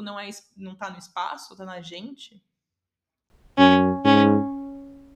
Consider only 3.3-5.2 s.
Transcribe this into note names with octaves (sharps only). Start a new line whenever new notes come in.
F#2 C#4
G#2 C#4